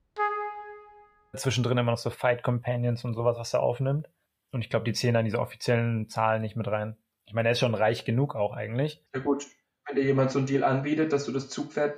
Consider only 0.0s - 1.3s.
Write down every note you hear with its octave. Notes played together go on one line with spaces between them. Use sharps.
G#4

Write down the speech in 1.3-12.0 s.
dazwischen drin immer noch so Fight Companions und sowas, was er aufnimmt. Und ich glaube, die zählen dann diese offiziellen Zahlen nicht mit rein. Ich meine, er ist schon reich genug auch eigentlich. Ja gut, wenn dir jemand so einen Deal anbietet, dass du das Zugpferd